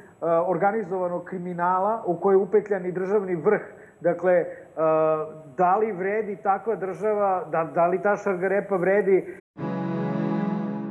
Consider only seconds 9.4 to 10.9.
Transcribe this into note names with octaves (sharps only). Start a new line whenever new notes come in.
C#3 E3 F#3 G#3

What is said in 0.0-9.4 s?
a, organizovanog kriminala u kojoj je upetljan i državni vrh. Dakle, a, da li vredi takva država, da, da li ta šargarepa vredi